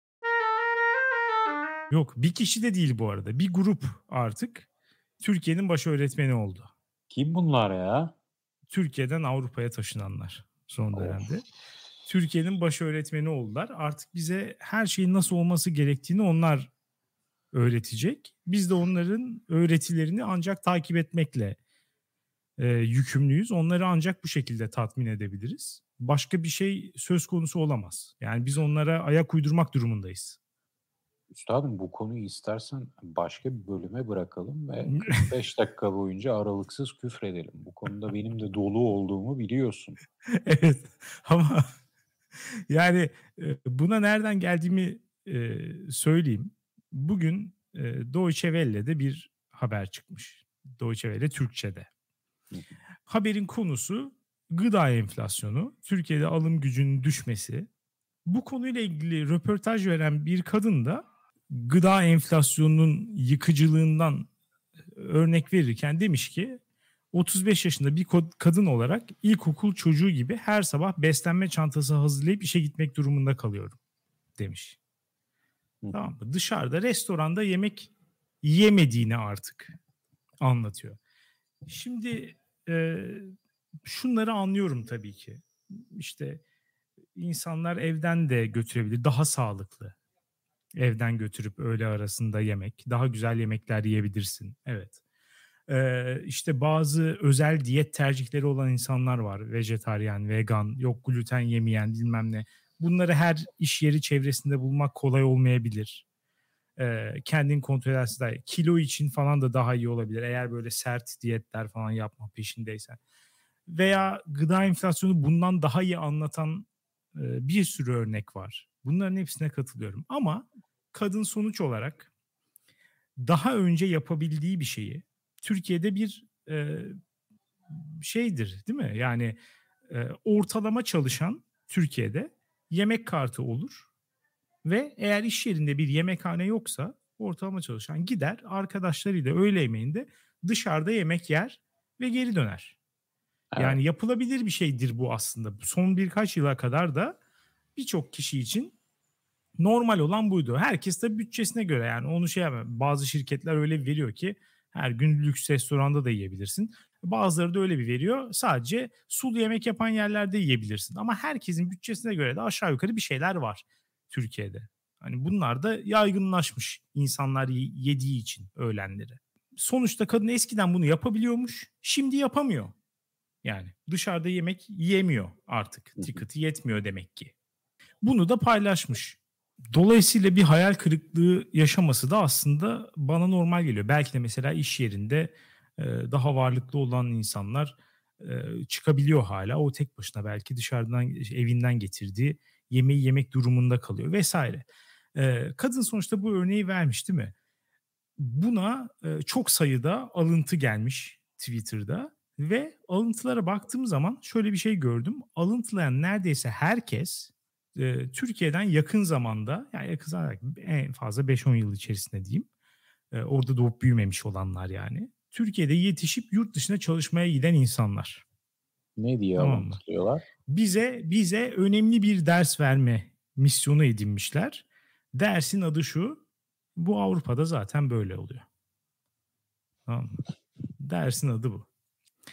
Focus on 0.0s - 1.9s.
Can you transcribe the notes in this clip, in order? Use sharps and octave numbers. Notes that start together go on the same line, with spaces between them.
A#4
A4
A#4
A#4
C5
A#4
A4
D4
D#4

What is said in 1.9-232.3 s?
Yok bir kişi de değil bu arada. Bir grup artık Türkiye'nin baş öğretmeni oldu. Kim bunlar ya? Türkiye'den Avrupa'ya taşınanlar son dönemde. Türkiye'nin baş öğretmeni oldular. Artık bize her şeyin nasıl olması gerektiğini onlar öğretecek. Biz de onların öğretilerini ancak takip etmekle e, yükümlüyüz. Onları ancak bu şekilde tatmin edebiliriz. Başka bir şey söz konusu olamaz. Yani biz onlara ayak uydurmak durumundayız. Üstadım bu konuyu istersen başka bir bölüme bırakalım ve 5 dakika boyunca aralıksız küfredelim. Bu konuda benim de dolu olduğumu biliyorsun. evet ama yani e, buna nereden geldiğimi e, söyleyeyim. Bugün e, Deutsche Welle'de bir haber çıkmış. Deutsche Welle Türkçe'de. Haberin konusu gıda enflasyonu, Türkiye'de alım gücünün düşmesi. Bu konuyla ilgili röportaj veren bir kadın da gıda enflasyonunun yıkıcılığından örnek verirken demiş ki 35 yaşında bir kadın olarak ilkokul çocuğu gibi her sabah beslenme çantası hazırlayıp işe gitmek durumunda kalıyorum demiş. Hı. Tamam mı? Dışarıda restoranda yemek yemediğini artık anlatıyor. Şimdi e, şunları anlıyorum tabii ki. İşte insanlar evden de götürebilir. Daha sağlıklı. Evden götürüp öğle arasında yemek. Daha güzel yemekler yiyebilirsin. Evet. Ee, işte bazı özel diyet tercihleri olan insanlar var. Vejetaryen, vegan, yok gluten yemeyen bilmem ne. Bunları her iş yeri çevresinde bulmak kolay olmayabilir. Ee, kendin kontrol edersin daha Kilo için falan da daha iyi olabilir. Eğer böyle sert diyetler falan yapma peşindeysen. Veya gıda enflasyonu bundan daha iyi anlatan e, bir sürü örnek var. Bunların hepsine katılıyorum. Ama kadın sonuç olarak daha önce yapabildiği bir şeyi Türkiye'de bir e, şeydir değil mi? Yani e, ortalama çalışan Türkiye'de yemek kartı olur ve eğer iş yerinde bir yemekhane yoksa ortalama çalışan gider arkadaşlarıyla öğle yemeğinde dışarıda yemek yer ve geri döner. Evet. Yani yapılabilir bir şeydir bu aslında. Son birkaç yıla kadar da birçok kişi için normal olan buydu. Herkes de bütçesine göre yani onu şey yapıyor. Bazı şirketler öyle veriyor ki her gün lüks restoranda da yiyebilirsin. Bazıları da öyle bir veriyor. Sadece sulu yemek yapan yerlerde yiyebilirsin. Ama herkesin bütçesine göre de aşağı yukarı bir şeyler var Türkiye'de. Hani bunlar da yaygınlaşmış insanlar yediği için öğlenleri. Sonuçta kadın eskiden bunu yapabiliyormuş. Şimdi yapamıyor. Yani dışarıda yemek yiyemiyor artık. Ticket'ı yetmiyor demek ki. Bunu da paylaşmış. Dolayısıyla bir hayal kırıklığı yaşaması da aslında bana normal geliyor. Belki de mesela iş yerinde e, daha varlıklı olan insanlar e, çıkabiliyor hala. O tek başına belki dışarıdan evinden getirdiği yemeği yemek durumunda kalıyor vesaire. E, kadın sonuçta bu örneği vermiş değil mi? Buna çok sayıda alıntı gelmiş Twitter'da. Ve alıntılara baktığım zaman şöyle bir şey gördüm. Alıntılayan neredeyse herkes e, Türkiye'den yakın zamanda yani yakın zamanda en fazla 5-10 yıl içerisinde diyeyim. E, orada doğup büyümemiş olanlar yani. Türkiye'de yetişip yurt dışına çalışmaya giden insanlar. Ne diye tamam alıntılar? Bize bize önemli bir ders verme misyonu edinmişler. Dersin adı şu. Bu Avrupa'da zaten böyle oluyor. Tamam Dersin adı bu.